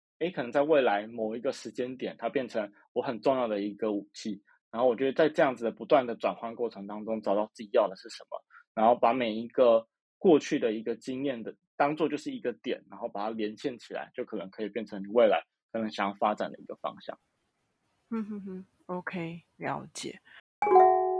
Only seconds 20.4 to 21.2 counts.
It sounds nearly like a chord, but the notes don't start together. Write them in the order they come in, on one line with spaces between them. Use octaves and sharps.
G#5 G#4 F#4 F#5 E5